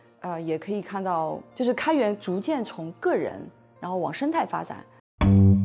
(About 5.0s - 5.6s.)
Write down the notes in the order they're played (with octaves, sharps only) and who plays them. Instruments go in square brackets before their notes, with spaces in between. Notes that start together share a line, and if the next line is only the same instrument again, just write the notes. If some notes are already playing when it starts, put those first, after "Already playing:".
[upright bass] G2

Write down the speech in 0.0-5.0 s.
呃也可以看到，就是开源逐渐从个人然后往生态发展。